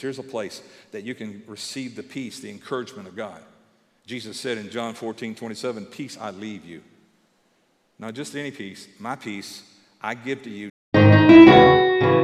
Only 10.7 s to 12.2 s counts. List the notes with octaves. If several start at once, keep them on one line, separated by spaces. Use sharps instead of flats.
G#2 D#3 D#4
D#4
E4
E2 C#3 E3 F#4
C#3 E3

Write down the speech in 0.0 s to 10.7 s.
Here's a place that you can receive the peace, the encouragement of God. Jesus said in John 14, 27, Peace I leave you. Not just any peace, my peace I give to you.